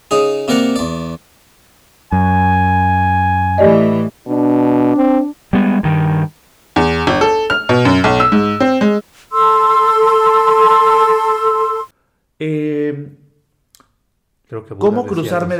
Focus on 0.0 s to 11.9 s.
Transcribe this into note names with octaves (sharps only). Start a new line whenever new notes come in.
C#3 D#4 G#4
C3 A#3 A#4 D5 F#5 A#5
E2 D5
F#2 G#5
A2 E3 G4 D5 D#5
B2 D4
C4
G3 G#3 B3
G2 D#3
E2
G1
A4
F6
B2
F#2
B1
E6
G#2
C4
G#3
A4 C6 E6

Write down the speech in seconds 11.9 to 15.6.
Eh, Creo que Buda ¿Cómo cruzarme eso.